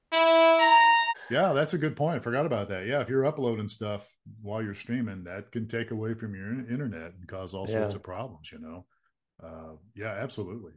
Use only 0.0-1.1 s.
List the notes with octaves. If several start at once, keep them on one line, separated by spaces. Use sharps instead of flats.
E4
A#5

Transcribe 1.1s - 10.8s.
Yeah, that's a good point. I forgot about that. Yeah, if you're uploading stuff while you're streaming, that can take away from your internet and cause all sorts of problems. You know, uh, yeah, absolutely.